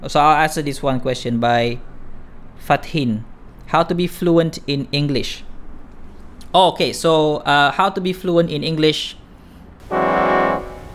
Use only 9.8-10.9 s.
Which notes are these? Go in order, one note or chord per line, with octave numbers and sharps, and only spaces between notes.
E3 F#3 G#3 C4 D4 F#4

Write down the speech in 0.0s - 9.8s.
So I'll answer this one question by Fathin. How to be fluent in English? Oh, okay, so uh, how to be fluent in English?